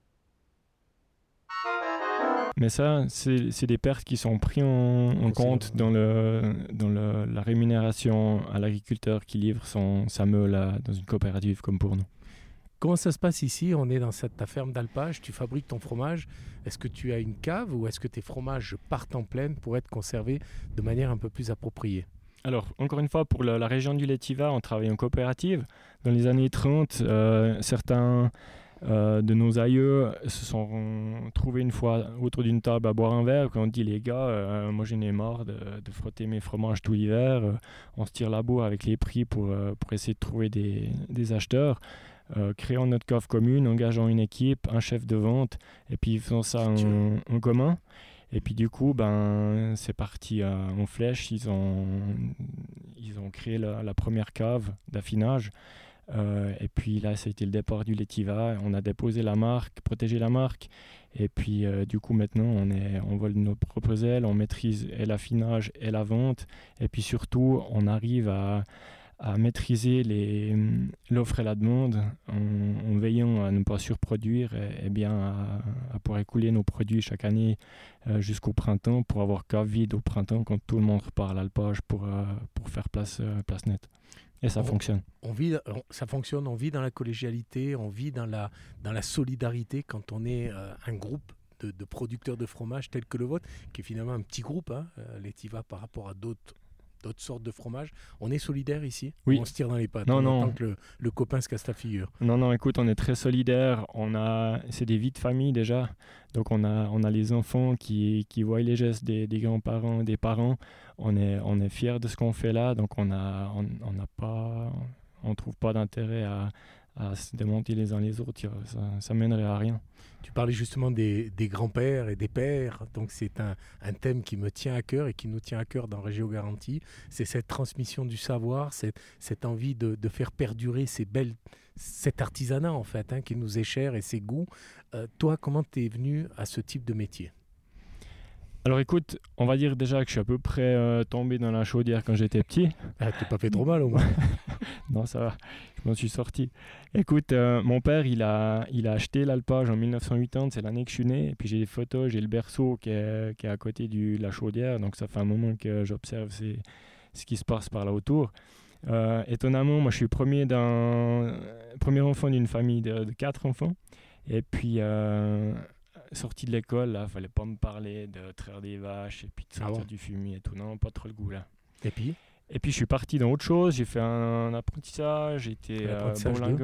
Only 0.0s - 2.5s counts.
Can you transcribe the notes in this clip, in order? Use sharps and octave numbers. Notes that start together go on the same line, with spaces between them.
A#5 C#6 E6 F#6
F4 A#4 F5 D#6
E4 C5 D5 G#5 A#5
D#4 F#4 G#4 C5 D#5
B3 C4 D4 E4 A#4
A3 B3 D#4 C6 F#6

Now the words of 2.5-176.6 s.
Mais ça, c'est des pertes qui sont prises en, compte dans, le, dans le, la rémunération à l'agriculteur qui livre son, sa meule dans une coopérative comme pour nous. Comment ça se passe ici? On est dans cette, ta ferme d'alpage, tu fabriques ton fromage. Est-ce que tu as une cave ou est-ce que tes fromages partent en pleine pour être conservés de manière un peu plus appropriée? Alors, encore une fois, pour la, région du Letiva, on travaille en coopérative. Dans les années 30, euh, certains euh, de nos aïeux se sont trouvés une fois autour d'une table à boire un verre. Quand on dit les gars, euh, moi j'en ai marre de, frotter mes fromages tout l'hiver. on se tire la bourre avec les prix pour, pour essayer de trouver des, des acheteurs. créons notre coffre commune, engageant une équipe, un chef de vente, et puis faisons ça en, en commun. Et puis du coup, ben, c'est parti en flèche. Ils ont, ils ont créé la, première cave d'affinage. Euh, et puis là, ça a été le départ du Letiva. On a déposé la marque, protégé la marque. Et puis euh, du coup, maintenant, on, est, on vole nos propres ailes, on maîtrise et l'affinage et la vente. Et puis surtout, on arrive à, à maîtriser l'offre et la demande en, veillant à ne pas surproduire et, bien à, pouvoir écouler nos produits chaque année euh, jusqu'au printemps pour avoir cas vide au printemps quand tout le monde repart à l'alpage pour, euh, pour faire place, euh, place nette. Et ça fonctionne. On vit, ça fonctionne, on vit dans la collégialité, on vit dans la, dans la solidarité quand on est un groupe de, producteurs de fromage tel que le vôtre, qui est finalement un petit groupe, hein, Letiva par rapport à d'autres d'autres sortes de fromages. On est solidaire ici Oui. On se tire dans les pattes non, non. tant que le, copain se casse la figure? Non, non, écoute, on est très solidaire. On a, c'est des vies de famille déjà. Donc on a, on a les enfants qui, qui voient les gestes des, des grands-parents, des parents. On est, on est fiers de ce qu'on fait là. Donc on a, on n'a pas, on trouve pas d'intérêt à, à se démonter les uns les autres, ça, ça mènerait à rien. Tu parlais justement des, des grands-pères et des pères, donc c'est un, un, thème qui me tient à cœur et qui nous tient à cœur dans Régio Garantie. C'est cette transmission du savoir, cette, cette envie de, de, faire perdurer ces belles, cet artisanat en fait, hein, qui nous est cher et ses goûts. Euh, toi, comment tu es venu à ce type de métier? Alors écoute, on va dire déjà que je suis à peu près euh, tombé dans la chaudière quand j'étais petit. Ah, t'es pas fait trop mal au moins. non, ça va, je m'en suis sorti. Écoute, euh, mon père, il a, il a acheté l'alpage en 1980, c'est l'année que je suis né. Et puis j'ai des photos, j'ai le berceau qui est, qui est à côté de la chaudière. Donc ça fait un moment que j'observe ce qui se passe par là autour. Euh, étonnamment, moi je suis premier, premier enfant d'une famille de, de, quatre enfants. Et puis sorti de l'école, là, fallait pas me parler de traire des vaches et puis de ah sortir du fumier et tout. Non, pas trop le goût là. Et puis? Et puis je suis parti dans autre chose, j'ai fait un, apprentissage, j'étais euh,